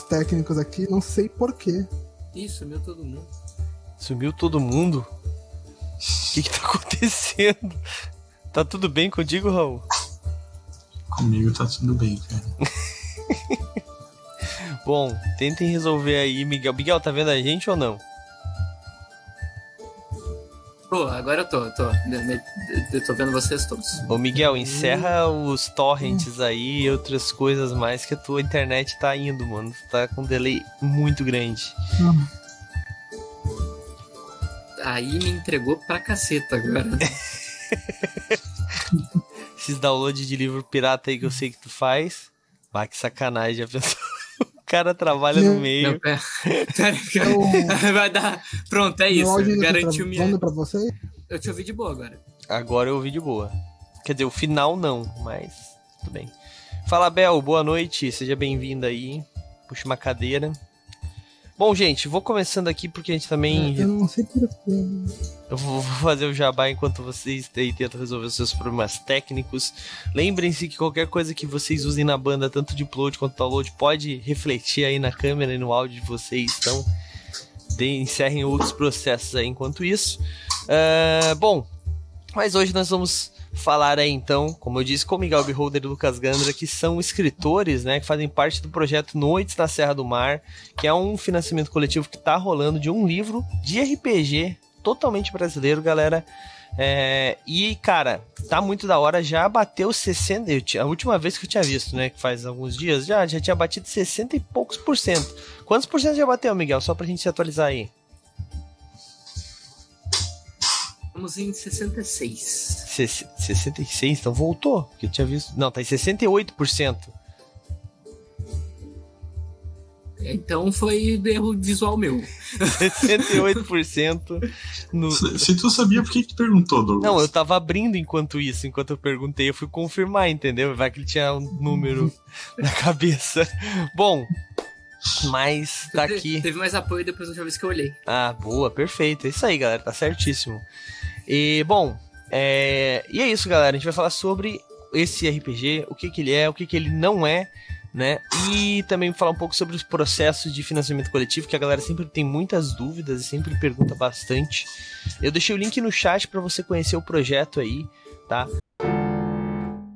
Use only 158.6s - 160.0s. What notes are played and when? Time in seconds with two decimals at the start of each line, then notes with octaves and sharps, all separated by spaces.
158.80 E1 D3 F4 A4